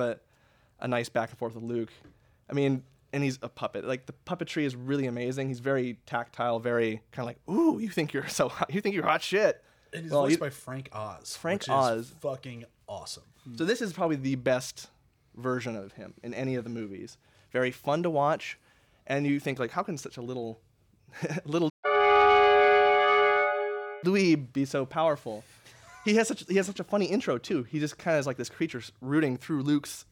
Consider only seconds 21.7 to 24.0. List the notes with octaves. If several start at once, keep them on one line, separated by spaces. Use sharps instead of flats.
G#4 D5 F#5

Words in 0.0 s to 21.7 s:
of a a nice back and forth with Luke. I mean, and he's a puppet. Like the puppetry is really amazing. He's very tactile, very kind of like, ooh, you think you're so hot, you think you're hot shit. And he's Well, voiced you- by Frank Oz. Frank which is Oz. fucking awesome. So this is probably the best version of him in any of the movies. Very fun to watch, and you think like, how can such a little little